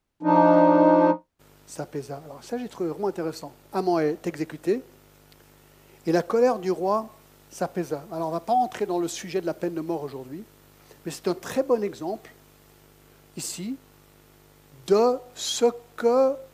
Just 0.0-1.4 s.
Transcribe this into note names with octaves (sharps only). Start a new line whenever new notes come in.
F3 D4 D#4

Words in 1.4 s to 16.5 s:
s'apaisa. Alors ça, j'ai trouvé vraiment intéressant. Amon est exécuté. Et la colère du roi Alors on ne va pas entrer dans le sujet de la peine de mort aujourd'hui. Mais c'est un très bon exemple, ici, de ce que